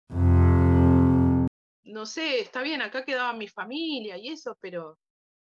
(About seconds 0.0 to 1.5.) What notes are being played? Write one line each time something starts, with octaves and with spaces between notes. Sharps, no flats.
F2 C3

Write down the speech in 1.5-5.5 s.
no sé, está bien, acá quedaba mi familia y eso, pero